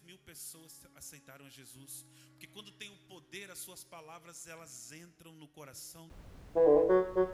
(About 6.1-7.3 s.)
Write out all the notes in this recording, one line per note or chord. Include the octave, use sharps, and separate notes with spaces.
E3
D3
E3
F#3
F#3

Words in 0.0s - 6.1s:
mil pessoas aceitaram Jesus. Porque quando tem o poder, as suas palavras elas entram no coração